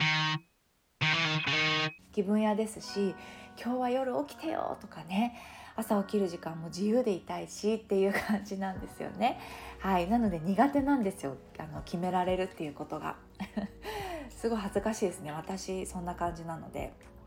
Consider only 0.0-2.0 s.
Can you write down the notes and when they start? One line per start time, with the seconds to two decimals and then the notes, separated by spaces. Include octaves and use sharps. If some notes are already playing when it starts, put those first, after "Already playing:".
0.01 D#3
1.02 D#3
1.14 E3
1.25 D#3
1.48 C#3
1.53 D#3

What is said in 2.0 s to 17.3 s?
気分屋ですし今日は夜起きてよとかね朝起きる時間も自由でいたいしっていう感じなんですよね。はい。なので苦手なんですよ。あの決められるっていうことが。すごい恥ずかしいですね。私そんな感じなので。